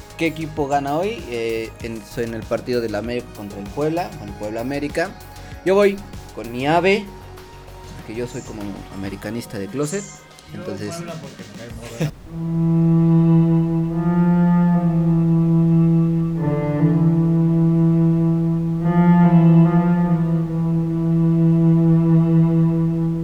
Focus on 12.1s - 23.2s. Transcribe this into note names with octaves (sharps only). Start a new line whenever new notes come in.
E3
F3
E3
D3
E3
F3
E3
F3
E3
E3
E3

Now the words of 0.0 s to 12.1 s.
¿Qué equipo gana hoy? Eh, en, en el partido del América contra el Puebla, el Puebla América. Yo voy con mi ave, porque yo soy como americanista de closet. Entonces,